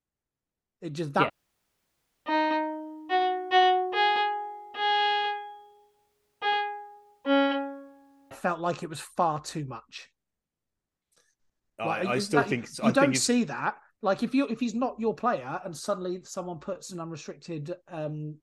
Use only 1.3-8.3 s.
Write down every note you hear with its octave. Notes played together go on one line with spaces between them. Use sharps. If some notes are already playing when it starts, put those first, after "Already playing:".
D#4
F#4
F#4
G#4
G#4
G#4
C#4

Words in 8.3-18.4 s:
felt like it was far too much. Like, I, I, still that, think you don't see that. Like if you if he's not your player and suddenly someone puts an unrestricted um,